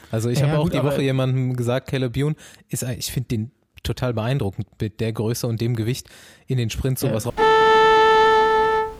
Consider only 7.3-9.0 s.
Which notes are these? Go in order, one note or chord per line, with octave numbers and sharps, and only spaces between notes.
A4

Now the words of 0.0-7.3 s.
Also ich ja, habe auch gut, die Woche jemandem gesagt, Caleb Ewan ist, ich finde den total beeindruckend, mit der Größe und dem Gewicht in den Sprint sowas ja.